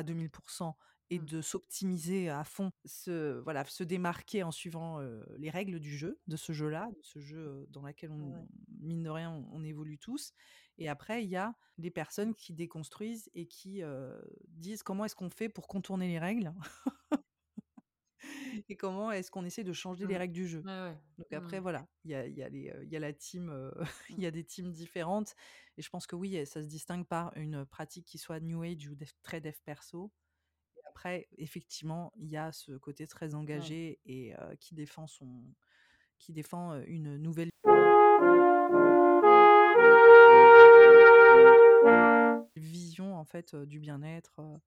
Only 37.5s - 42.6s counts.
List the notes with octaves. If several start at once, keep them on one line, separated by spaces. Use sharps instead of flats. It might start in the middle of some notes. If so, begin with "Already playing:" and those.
D2 D3 F3 F4 G#4
C2 C3 F3 D4 F4
A#1 G#2 D#3 D4 F4
A#1 A#2 F3 F4 G#4
A#1 A#2 F3 G4 A#4
C2 C3 F3
F2 D#3
C2 C3 F3
A#1 A#2 F3 A#3 D4